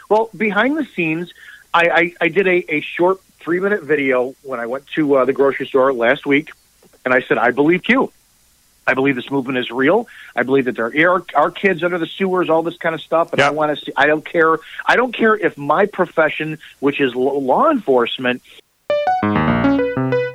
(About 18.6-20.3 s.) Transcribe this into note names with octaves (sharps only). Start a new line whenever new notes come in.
D5
F#5
G#2
D#2
A#1
C#4
B4
C3
B4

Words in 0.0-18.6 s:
Well, behind the scenes, I, I, I did a, a short three minute video when I went to uh, the grocery store last week. And I said, I believe Q. I believe this movement is real. I believe that there are, are kids under the sewers, all this kind of stuff. And yep. I want to see. I don't care. I don't care if my profession, which is law enforcement,